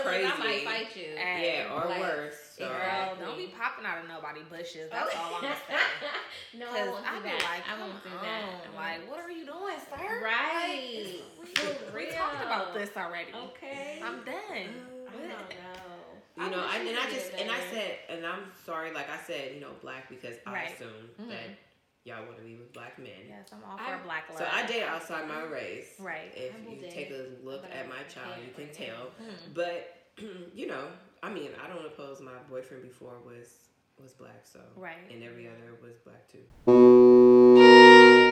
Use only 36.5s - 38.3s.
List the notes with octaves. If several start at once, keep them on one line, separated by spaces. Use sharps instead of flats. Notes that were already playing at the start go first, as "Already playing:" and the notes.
B2
A#4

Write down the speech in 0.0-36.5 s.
my feelings, I might fight you. Yeah, or Like, worse. So. Girl, don't be popping out of nobody bushes. That's all I'm gonna no, I won't do I be that. like, I won't do that. Like, what are you doing, sir? Right. Like, For we talked about this already. Okay. I'm done. I don't know. You know, I, wish and I just and I said, and I'm sorry, like I said, you know, black because I Right. assume Mm-hmm. that y'all want to be with black men. Yes, I'm all for I- black love. So I date outside my race. Right. If I will you date, take a look but at my child, you can right tell. now. But you know, I mean, I don't oppose my boyfriend before was was black, so Right. and every other was black too